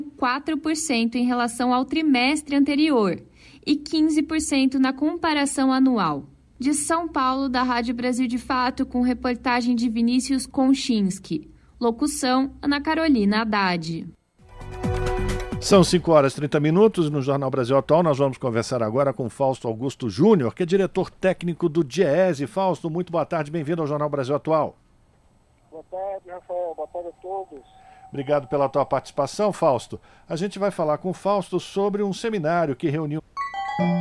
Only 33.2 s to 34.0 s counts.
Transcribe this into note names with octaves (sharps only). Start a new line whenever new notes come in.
C#6 B6
G5
G#5 B6
F3 D5